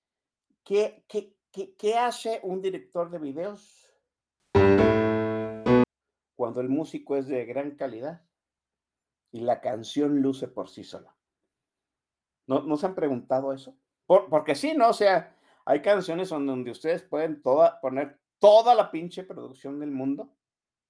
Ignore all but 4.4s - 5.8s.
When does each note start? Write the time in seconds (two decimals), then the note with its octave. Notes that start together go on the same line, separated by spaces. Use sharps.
4.55 G2 G3
4.78 A2 A3
5.66 B2 B3